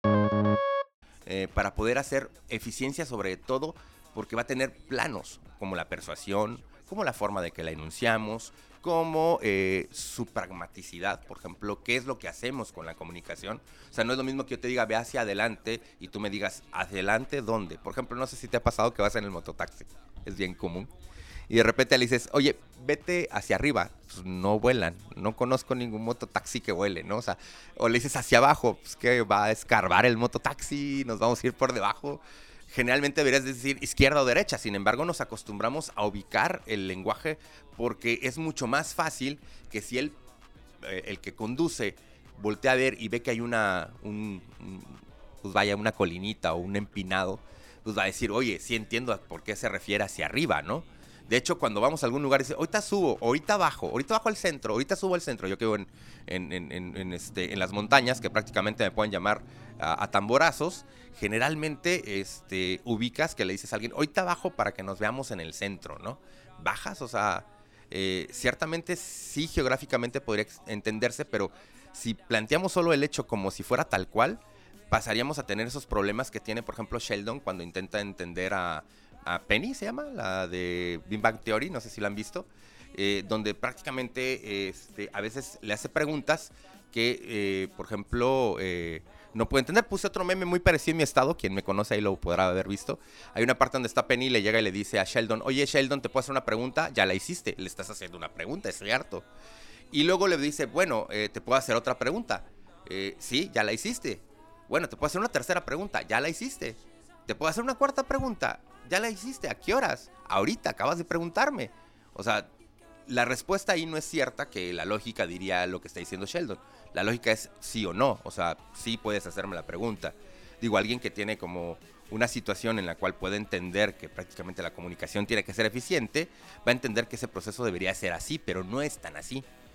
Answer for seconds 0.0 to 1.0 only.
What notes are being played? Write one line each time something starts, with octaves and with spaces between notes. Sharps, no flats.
G#2 C#5
C5
C#5
G#2
C#5